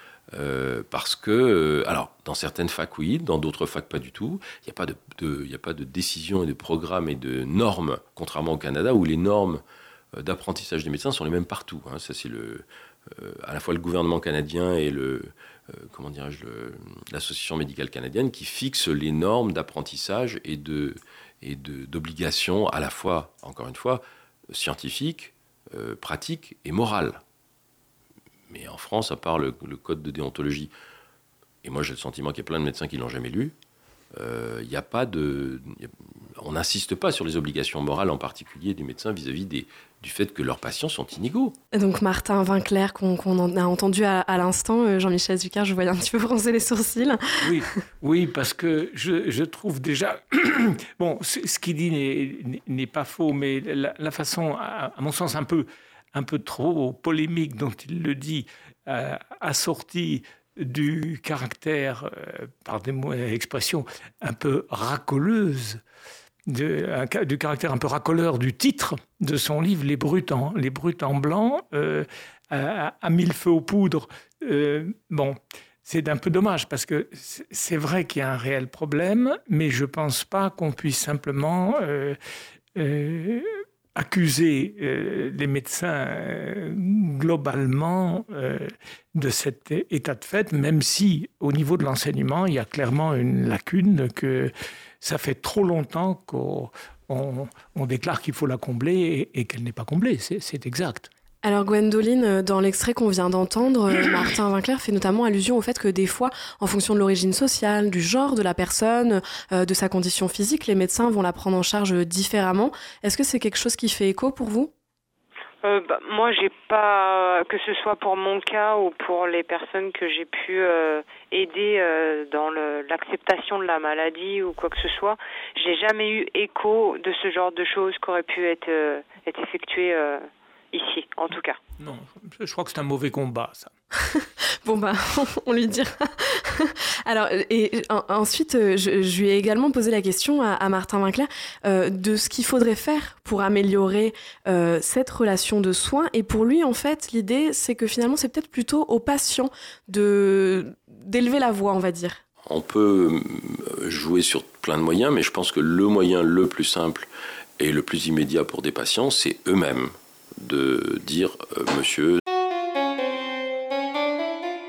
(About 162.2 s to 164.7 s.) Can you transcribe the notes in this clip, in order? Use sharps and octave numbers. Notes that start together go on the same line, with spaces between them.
F#4
F4
C#4
C4
C#4
D4
E4
F4